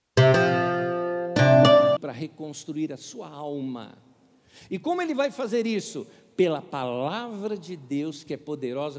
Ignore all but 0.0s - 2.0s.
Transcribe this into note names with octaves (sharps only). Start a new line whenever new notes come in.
C3
F3
C3 D4
D5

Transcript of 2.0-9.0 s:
para reconstruir a sua alma. E como ele vai fazer isso? Pela palavra de Deus, que é poderosa,